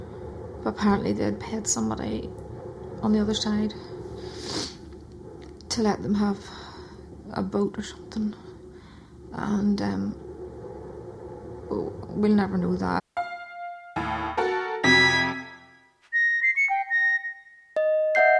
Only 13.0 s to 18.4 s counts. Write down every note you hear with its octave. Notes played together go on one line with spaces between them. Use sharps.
F5
D#2 A2
F#4 A4 A#4
F2 C3 F#3 G#6 B6
A#6
C7
C#7
G5
A#6
D#5
D#5 E5 F#5 G6 C7